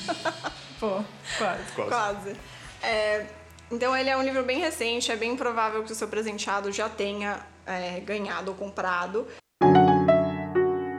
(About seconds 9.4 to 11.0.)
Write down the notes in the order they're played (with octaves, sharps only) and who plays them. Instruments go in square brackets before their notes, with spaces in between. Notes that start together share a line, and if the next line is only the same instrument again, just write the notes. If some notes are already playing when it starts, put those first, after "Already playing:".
[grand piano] F#2 D3 F#3 G#5
F#5
G#5
E5
F#4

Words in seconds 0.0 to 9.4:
Pô, quase. Quase. quase. É, então ele é um livro bem recente, é bem provável que o seu presenteado já tenha é, ganhado ou comprado.